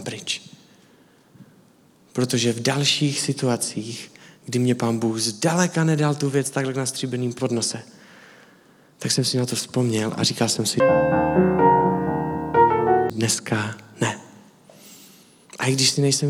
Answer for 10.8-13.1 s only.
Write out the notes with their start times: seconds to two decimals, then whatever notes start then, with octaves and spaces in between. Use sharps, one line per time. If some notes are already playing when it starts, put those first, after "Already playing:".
Already playing: C#3 C5
10.88 D#2
11.12 D#2
11.36 F#3
11.59 C#3 A#4
11.83 F#3
12.06 D#2
12.31 D#2
12.54 A#2 A#4
12.70 A4
12.78 A#2
12.87 F#4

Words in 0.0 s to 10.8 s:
pryč. Protože v dalších situacích, kdy mě Pán Bůh zdaleka nedal tu věc takhle na stříbrným podnose, tak jsem si na to vzpomněl a říkal jsem si